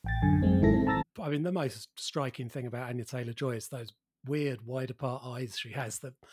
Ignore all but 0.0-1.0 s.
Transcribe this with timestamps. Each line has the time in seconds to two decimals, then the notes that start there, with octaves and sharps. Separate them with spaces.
0.04 A1 G5 A6
0.22 F#2 D3 G#5
0.42 F#2 G#3 C4
0.61 A1 D#3 E4 A4 A#6
0.74 C4
0.87 A5 A#5 E6 A6 A#6